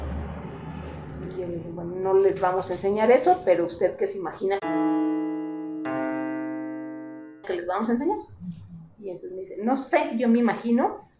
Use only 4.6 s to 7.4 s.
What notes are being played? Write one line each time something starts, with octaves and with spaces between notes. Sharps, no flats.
E3 D#4 A4
C3